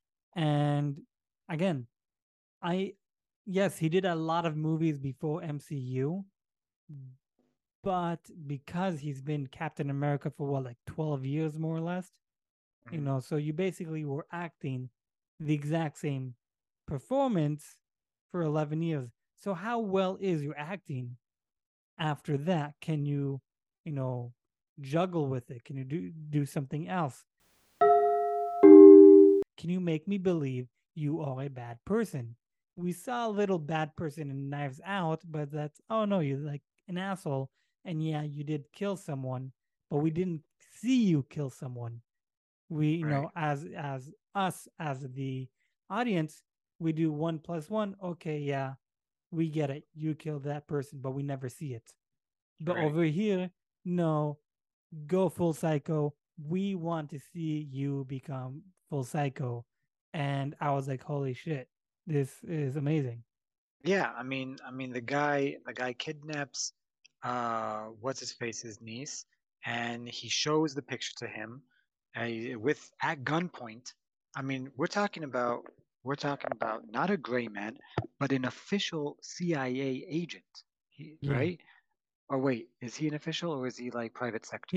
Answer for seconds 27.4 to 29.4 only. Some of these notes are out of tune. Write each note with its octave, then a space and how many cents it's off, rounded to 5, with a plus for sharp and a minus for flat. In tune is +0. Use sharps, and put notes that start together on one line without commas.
G#4 +0 F5 +0 E6 -5
D#4 -20 G4 +5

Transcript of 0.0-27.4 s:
And again, I yes, he did a lot of movies before MCU, but because he's been Captain America for what, like 12 years more or less, you Mhm. know, so you basically were acting the exact same performance for 11 years. So how well is your acting after that? Can you, you know, juggle with it? Can you do do something else?